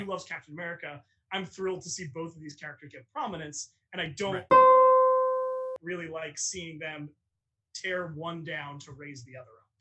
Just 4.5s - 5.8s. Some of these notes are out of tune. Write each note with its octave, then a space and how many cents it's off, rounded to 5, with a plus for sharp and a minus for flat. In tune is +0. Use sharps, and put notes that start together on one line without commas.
C5 -20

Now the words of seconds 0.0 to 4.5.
who loves Captain America, I'm thrilled to see both of these characters get prominence, and I don't Right.